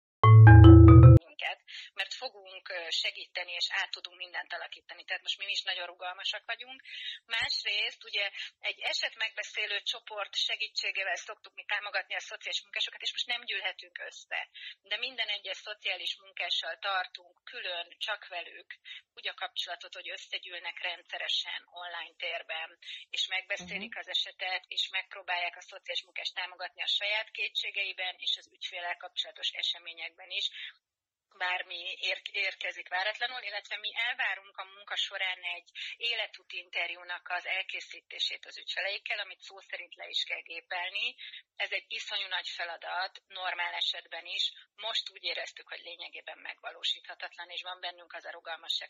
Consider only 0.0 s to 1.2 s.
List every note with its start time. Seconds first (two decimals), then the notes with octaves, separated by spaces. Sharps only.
0.24 A2
0.47 E2
0.64 E4
0.88 B2
1.03 C3